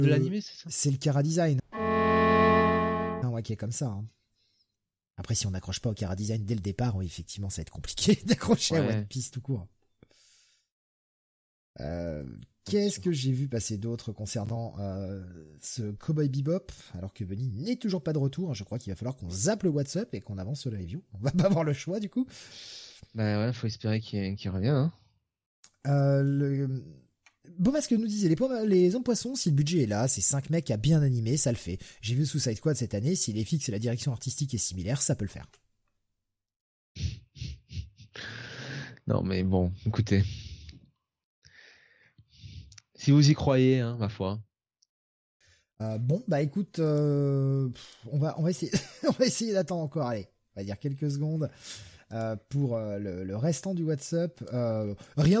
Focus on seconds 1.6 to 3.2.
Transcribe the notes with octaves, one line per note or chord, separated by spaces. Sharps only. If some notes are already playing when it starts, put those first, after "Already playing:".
F2 G#3 A3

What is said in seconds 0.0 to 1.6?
de l'animé, c'est ça? C'est le Cara Design